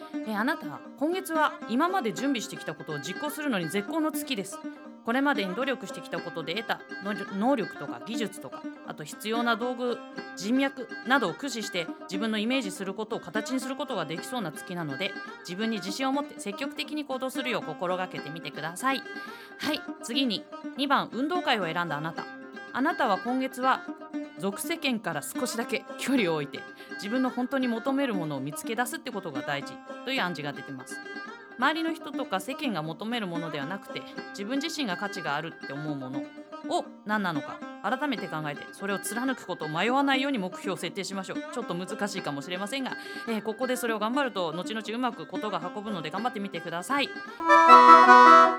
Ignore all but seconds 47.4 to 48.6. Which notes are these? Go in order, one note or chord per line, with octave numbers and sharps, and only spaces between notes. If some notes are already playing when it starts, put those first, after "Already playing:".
Already playing: E4
D5 D6
B3 F#4 E5 E6
E4 E5
B3 F#4 B4
E4 E5